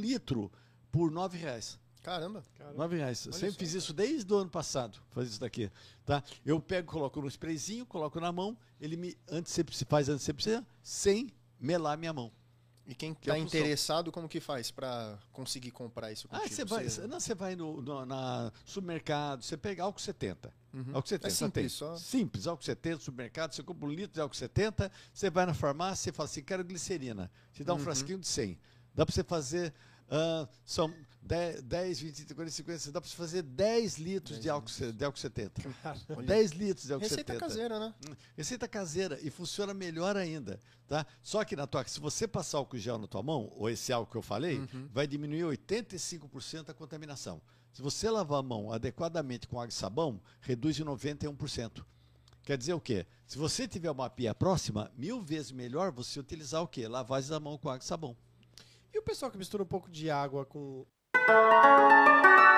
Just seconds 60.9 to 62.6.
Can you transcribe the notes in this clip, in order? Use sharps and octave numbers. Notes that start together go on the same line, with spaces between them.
B4
A3
A#5
C#4
G#4
A5
D5
F#4
E6